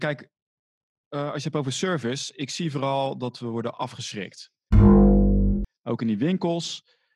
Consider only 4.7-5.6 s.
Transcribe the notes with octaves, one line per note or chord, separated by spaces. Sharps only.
G1 D#4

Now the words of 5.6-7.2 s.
Ook in die winkels.